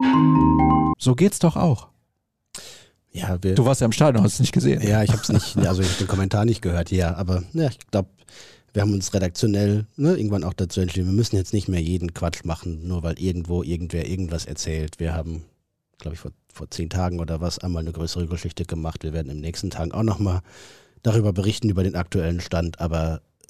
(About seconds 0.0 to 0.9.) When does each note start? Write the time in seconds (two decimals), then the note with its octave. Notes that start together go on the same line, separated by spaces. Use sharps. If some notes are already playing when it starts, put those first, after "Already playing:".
Already playing: C4 A#5
0.13 D#3 C6
0.35 D#2 A#5
0.58 D#2 G5
0.70 C6